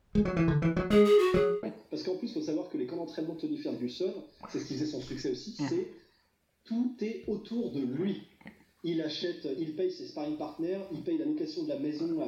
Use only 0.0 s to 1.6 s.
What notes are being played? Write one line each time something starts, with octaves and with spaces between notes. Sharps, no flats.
G#3
F#3
E3
D3
E3
F#3
G#3 G#4
G#4
F#4
F#3 G#4